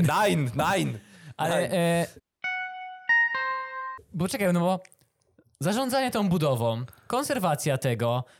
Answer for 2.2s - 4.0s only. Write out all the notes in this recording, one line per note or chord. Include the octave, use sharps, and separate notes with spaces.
F#5
A#5
C5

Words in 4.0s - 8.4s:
bo czekaj, no bo zarządzanie tą budową, konserwacja tego,